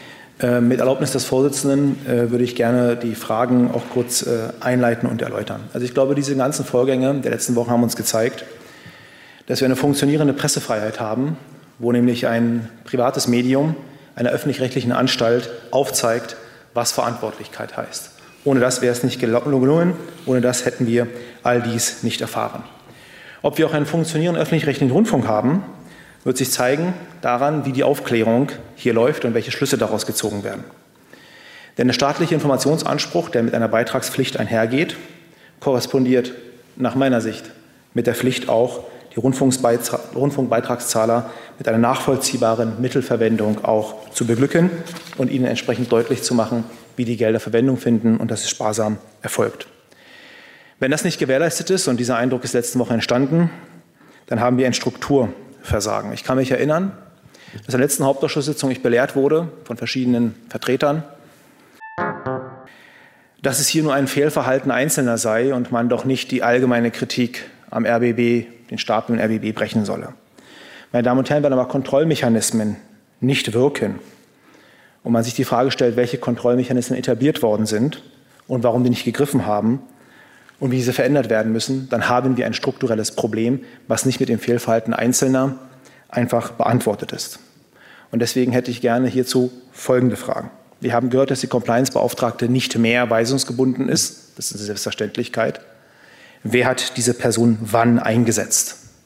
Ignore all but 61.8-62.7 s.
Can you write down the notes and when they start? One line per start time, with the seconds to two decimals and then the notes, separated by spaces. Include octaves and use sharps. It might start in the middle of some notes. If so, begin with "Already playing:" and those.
Already playing: A5
61.98 F3 G#3 C#4
62.26 C3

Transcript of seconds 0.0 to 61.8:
Äh, mit Erlaubnis des Vorsitzenden äh, würde ich gerne die Fragen auch kurz äh, einleiten und erläutern. Also ich glaube, diese ganzen Vorgänge der letzten Wochen haben uns gezeigt, dass wir eine funktionierende Pressefreiheit haben, wo nämlich ein privates Medium einer öffentlich-rechtlichen Anstalt aufzeigt, was Verantwortlichkeit heißt. Ohne das wäre es nicht gelungen, ohne das hätten wir all dies nicht erfahren. Ob wir auch einen funktionierenden öffentlich-rechtlichen Rundfunk haben, wird sich zeigen daran, wie die Aufklärung hier läuft und welche Schlüsse daraus gezogen werden. Denn der staatliche Informationsanspruch, der mit einer Beitragspflicht einhergeht, korrespondiert nach meiner Sicht mit der Pflicht auch, die Rundfunkbeitragszahler mit einer nachvollziehbaren Mittelverwendung auch zu beglücken und ihnen entsprechend deutlich zu machen, wie die Gelder Verwendung finden und dass es sparsam erfolgt. Wenn das nicht gewährleistet ist, und dieser Eindruck ist letzte Woche entstanden, dann haben wir ein Strukturversagen. Ich kann mich erinnern, dass in der letzten Hauptausschusssitzung ich belehrt wurde von verschiedenen Vertretern,